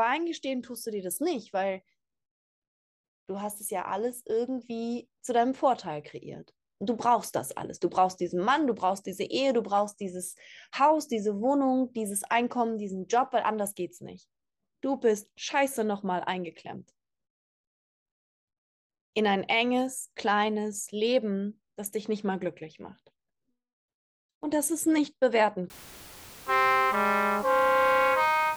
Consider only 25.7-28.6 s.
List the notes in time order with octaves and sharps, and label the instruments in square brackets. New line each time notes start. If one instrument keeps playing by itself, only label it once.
[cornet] C4 [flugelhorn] G4
[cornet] G3 [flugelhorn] G#3
[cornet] C#4 [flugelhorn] C5
[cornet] D#4